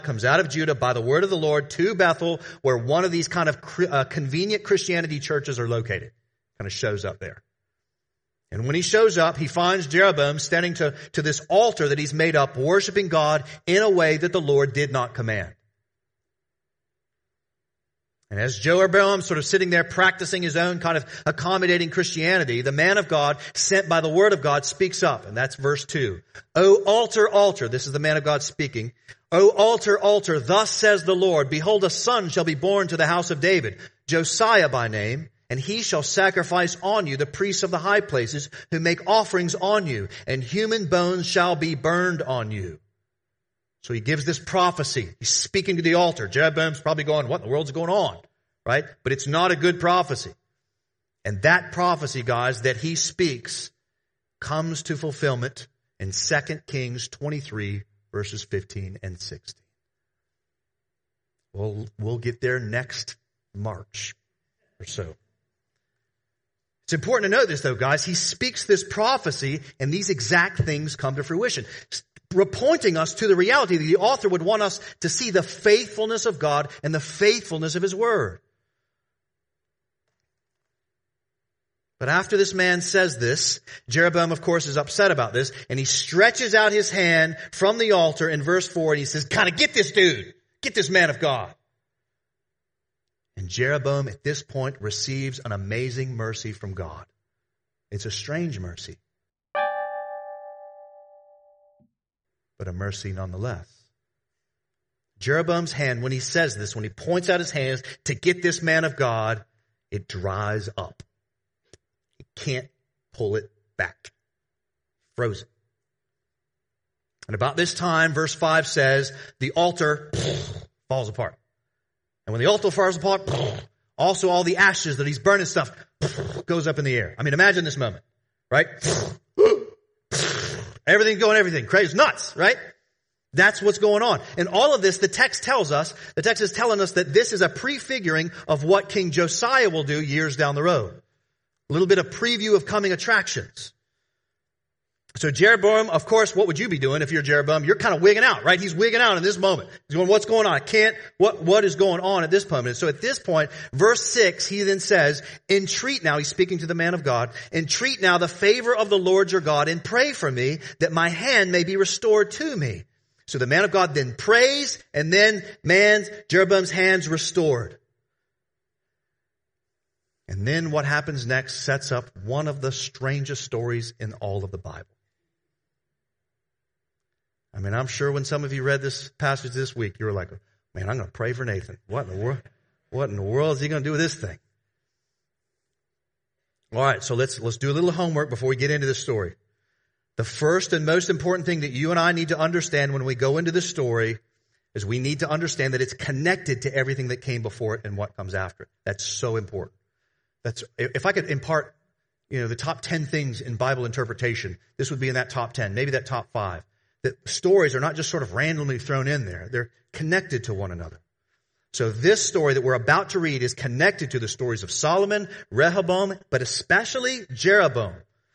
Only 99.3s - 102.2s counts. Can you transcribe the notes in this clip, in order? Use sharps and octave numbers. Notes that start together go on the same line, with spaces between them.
D5 G5 G#5 A6